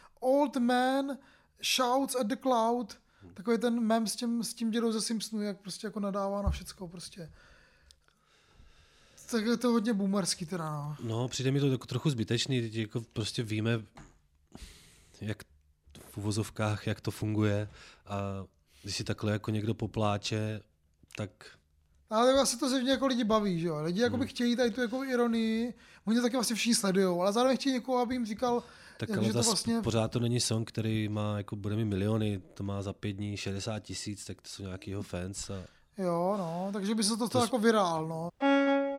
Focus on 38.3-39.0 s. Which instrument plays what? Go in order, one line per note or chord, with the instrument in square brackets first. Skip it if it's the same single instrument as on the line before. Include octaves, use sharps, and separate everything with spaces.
[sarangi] C#4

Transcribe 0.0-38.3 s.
Old man shouts at the cloud. Takový ten mem s tím, s tím dědou ze Simpsonu, jak prostě jako nadává na všecko prostě. Tak je to hodně boomerský teda, no. No, přijde mi to trochu zbytečný, teď jako prostě víme, jak v uvozovkách, jak to funguje a když si takhle jako někdo popláče, tak Ale tak vlastně to zevně jako lidi baví, že jo. Lidi jako by Hmm. chtějí tady tu jako ironii, oni to taky vlastně všichni sledujou, ale zároveň chtějí někoho, aby jim říkal, tak jak, ale že to vlastně... pořád to není song, který má, jako bude mi miliony, to má za pět dní 60 tisíc, tak to jsou nějaký jeho fans a Jo, no, takže by se to To stalo jako virál, no.